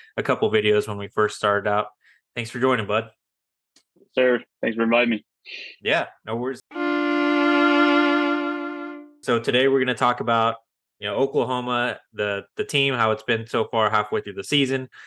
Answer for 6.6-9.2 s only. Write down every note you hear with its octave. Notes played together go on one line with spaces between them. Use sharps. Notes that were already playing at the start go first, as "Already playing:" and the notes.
D4 F4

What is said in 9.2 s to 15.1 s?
So today we're going to talk about you know Oklahoma, the the team, how it's been so far halfway through the season.